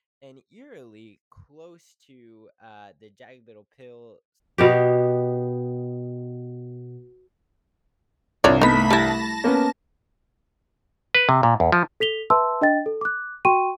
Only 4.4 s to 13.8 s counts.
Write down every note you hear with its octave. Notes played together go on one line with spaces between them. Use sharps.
B2 B3 G4
C2 G2 F4 C#5 D5
A3 B3 D#4 B5 B6
G3 E4 A5 A#6
A#3 B3 C#4
B4
C3
A#2
E2
F3
A4 B6 F7 G7
B4 E5 A5 C6 E6
D4 D#5 G5 A6
A4
D6 F#6
F#4 G5 C6 C#6 D#7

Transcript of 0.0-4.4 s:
and eerily close to uh, the Jagged Little Pill's